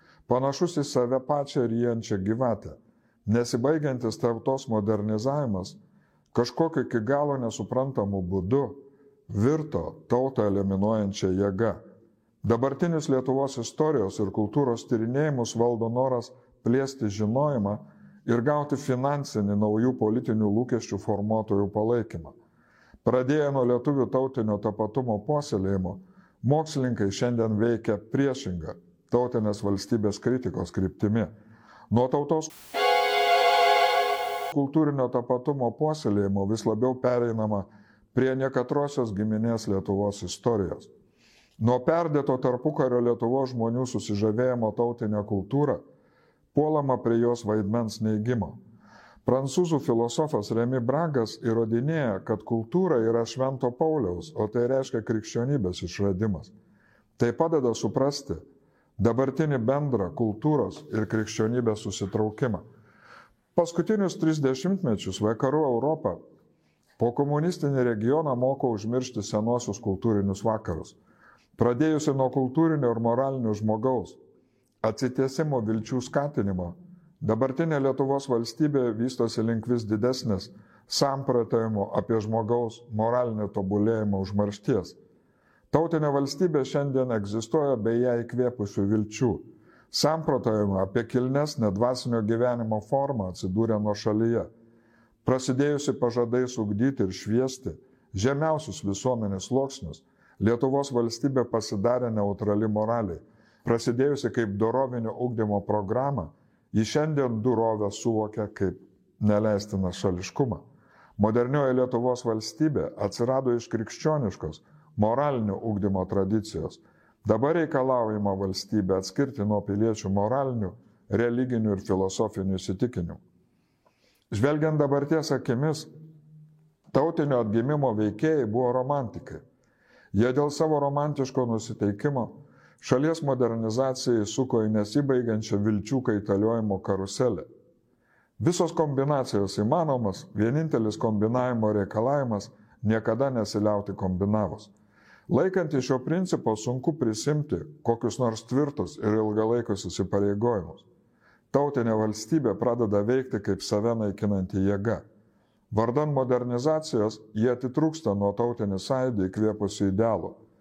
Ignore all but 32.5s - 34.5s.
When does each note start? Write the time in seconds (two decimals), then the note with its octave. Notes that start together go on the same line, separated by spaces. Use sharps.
32.75 G#4 B4 C5 F5 F#5 C#6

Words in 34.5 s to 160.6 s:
kultūrinio tapatumo puoselėjimo vis labiau pereinama prie nekatrosios giminės Lietuvos istorijos. Nuo perdėto tarpukario Lietuvos žmonių susižavėjimo tautinę kultūrą puolama prie jos vaidmens neigimo. Prancūzų filosofas Remi Bragas įrodinėja, kad kultūra yra švento Pauliaus, o tai reiškia krikščionybės išradimas. Tai padeda suprasti, dabartinį bendrą kultūros ir krikščionybės susitraukimą. Paskutinius 30 mečius vakarų Europą po komunistinį regioną moko užmiršti senuosius kultūrinius vakarus. Pradėjusi nuo kultūrinio ir moralinio žmogaus, atsitiesimo vilčių skatinimo, dabartinė Lietuvos valstybė vystosi link vis didesnės samprotavimo apie žmogaus moralinį tobulėjimą užmaršties Tautinė valstybė šiandien egzistuoja be ją įkvėpusių vilčių. Samprotavimą apie kilnesnę dvasinio gyvenimo formą atsidūrė nuo šalyje. Prasidėjusi pažadai sugdyti ir šviesti žemiausius visuomenės sluoksnius, Lietuvos valstybė pasidarė neutrali moraliai. Prasidėjusi kaip dorovinio ugdymo programa, ji šiandien durovę suvokia kaip neleistiną šališkumą. Modernioji Lietuvos valstybė atsirado iš krikščioniškos moralinio ugdymo tradicijos. Dabar reikalaujama valstybė atskirti nuo piliečių moralinių, religinių ir filosofinių įsitikinimų. Žvelgiant dabarties akimis, tautinio atgimimo veikėjai buvo romantikai. Jie dėl savo romantiško nusiteikimo šalies modernizacijai suko į nesibaigiančią vilčių kaitaliojimo karuselę. Visos kombinacijos įmanomas, vienintelis kombinavimo reikalavimas- niekada nesiliauti kombinavus. Laikant iš šio principo sunku prisimti kokius nors tvirtus ir ilgalaikius įsipareigojimus. Tautinė valstybė pradeda veikti kaip save naikinanti jėga. Vardan modernizacijos jie atitrūksta nuo tautinį sąjūdį įkvėpusių idealų.